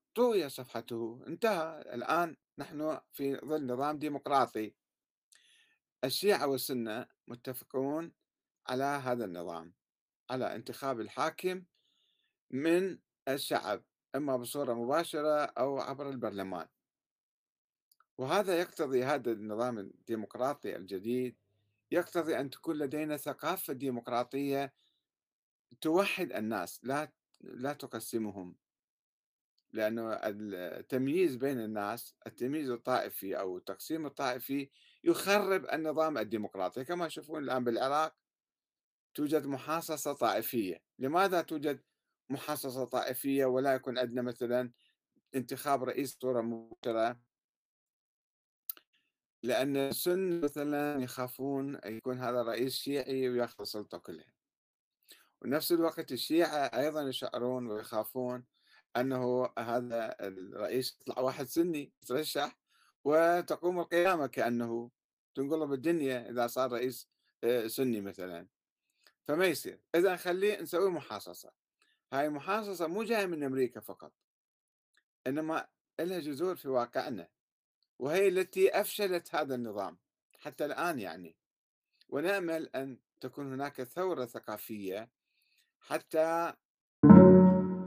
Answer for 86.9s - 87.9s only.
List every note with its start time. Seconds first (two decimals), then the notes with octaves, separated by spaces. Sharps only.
87.03 D3
87.10 F#2
87.16 F#3